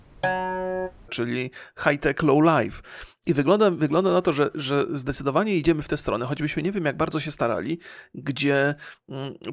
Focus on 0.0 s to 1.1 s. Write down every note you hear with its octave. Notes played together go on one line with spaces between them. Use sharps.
F#3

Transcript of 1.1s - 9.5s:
czyli high-tech, low-life. I wygląda, wygląda na to, że, że zdecydowanie idziemy w tę stronę, choćbyśmy nie wiem, jak bardzo się starali, gdzie mm,